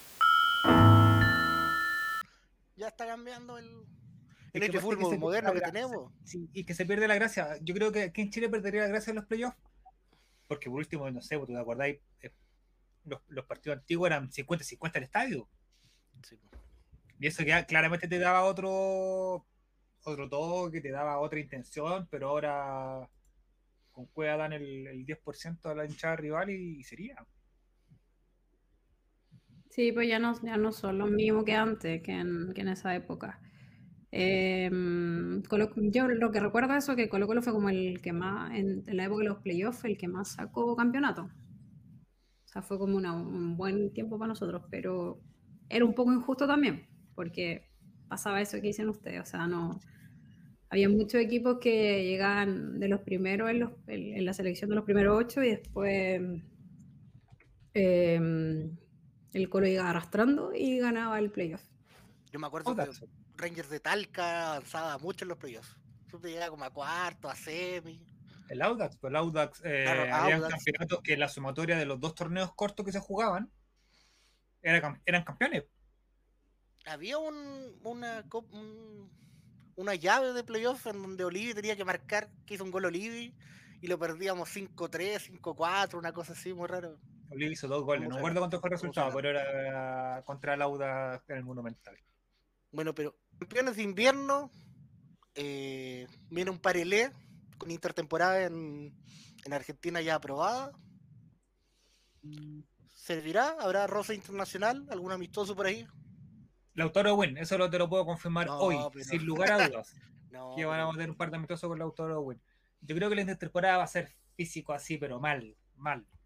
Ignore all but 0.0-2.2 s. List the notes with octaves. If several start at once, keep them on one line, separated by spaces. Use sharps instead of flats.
E6 F6
A1 E2
G#2
E4 A6